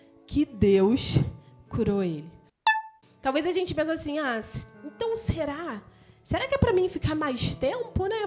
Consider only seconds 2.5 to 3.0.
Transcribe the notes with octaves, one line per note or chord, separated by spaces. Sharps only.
A5